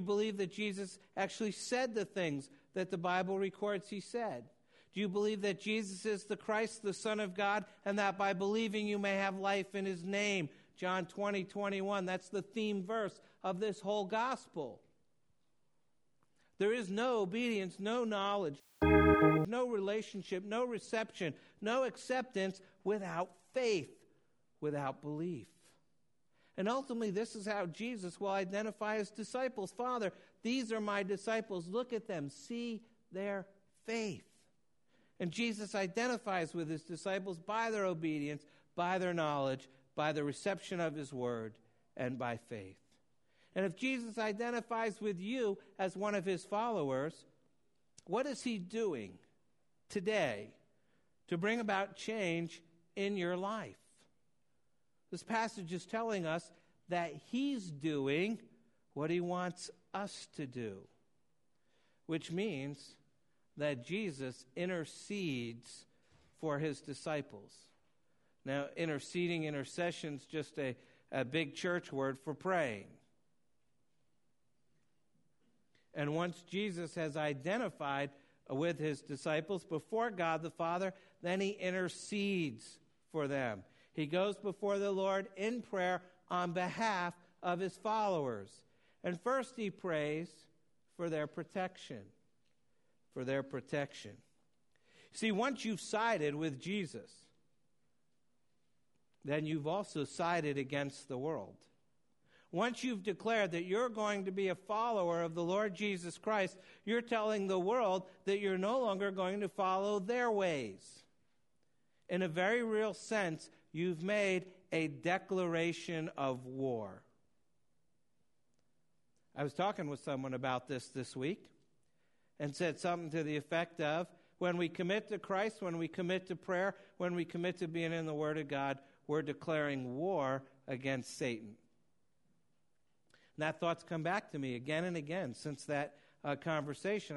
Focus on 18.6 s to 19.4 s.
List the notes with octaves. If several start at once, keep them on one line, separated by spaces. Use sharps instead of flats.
D#2 D#4 G#4
D#3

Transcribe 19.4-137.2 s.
no relationship, no reception, no acceptance without faith, without belief. And ultimately, this is how Jesus will identify his disciples. Father, these are my disciples. Look at them. See their faith. And Jesus identifies with his disciples by their obedience, by their knowledge, by the reception of his word, and by faith. And if Jesus identifies with you as one of his followers, what is he doing today to bring about change in your life? This passage is telling us that he's doing what he wants us to do, which means that Jesus intercedes for his disciples. Now, interceding, intercession is just a, a big church word for praying. And once Jesus has identified with his disciples before God the Father, then he intercedes for them. He goes before the Lord in prayer on behalf of his followers. And first he prays for their protection for their protection. See, once you've sided with Jesus, then you've also sided against the world. Once you've declared that you're going to be a follower of the Lord Jesus Christ, you're telling the world that you're no longer going to follow their ways. In a very real sense, you've made a declaration of war. I was talking with someone about this this week and said something to the effect of when we commit to Christ, when we commit to prayer, when we commit to being in the Word of God, we're declaring war against Satan. And that thought's come back to me again and again since that uh, conversation.